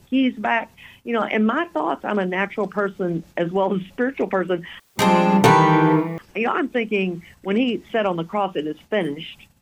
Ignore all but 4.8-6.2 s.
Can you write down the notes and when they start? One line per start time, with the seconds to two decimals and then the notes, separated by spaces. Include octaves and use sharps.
4.99 F3 G3 G#3 C4 D4
5.44 D#3 E3 G4 A4 B4